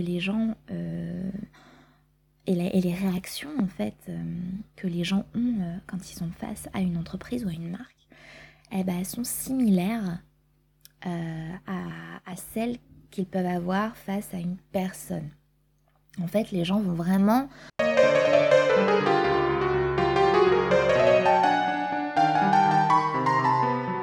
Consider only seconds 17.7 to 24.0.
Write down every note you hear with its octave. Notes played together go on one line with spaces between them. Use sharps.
A#3 C#5 D#5
C5 D5
D3
C#5 D#5
D3 D#5
D5 E5
D3 C5 D5
A4 B4
G3
G#4 A#4
D3
F4 G4
C#2 F4 G4
C#2
F#4
C#2
F#3 F4 G4
F4 G4
F#3
F#4 G#4
C#2
G#4 A#4
F#3 C5 D5
C#5 D#5
B2 E5
C#5 D#5
F#3
G5 A5
D4 F#5 G#5
D4
D4
D#3 F5 G5
F#5 G#5
G3
G5 A5
D#3
G5 A5
D#3 B5 C#6
C3
A#5 C6
C3
A5 B5
B3
F#3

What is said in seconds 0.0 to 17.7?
les gens et, les réactions en fait que les gens ont quand ils sont face à une entreprise ou à une marque, eh ben, sont similaires à, celles qu'ils peuvent avoir face à une personne. En fait, les gens vont vraiment